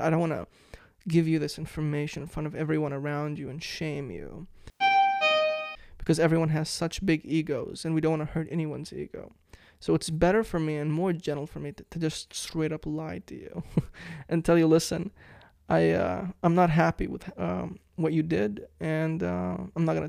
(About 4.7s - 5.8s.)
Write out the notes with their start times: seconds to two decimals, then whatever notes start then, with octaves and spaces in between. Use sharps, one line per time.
4.81 G5
5.22 D#5